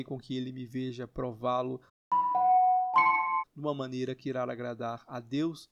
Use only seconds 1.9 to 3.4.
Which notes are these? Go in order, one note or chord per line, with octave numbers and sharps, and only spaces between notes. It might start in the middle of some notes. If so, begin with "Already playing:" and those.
B5
F#5
A5 C6 C#7